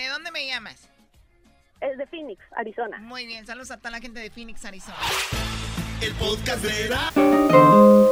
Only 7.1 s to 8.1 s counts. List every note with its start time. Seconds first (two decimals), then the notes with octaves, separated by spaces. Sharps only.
7.16 D4 G4 C#5
7.32 D#4
7.49 E2 D3 C5 D#5
7.72 G#3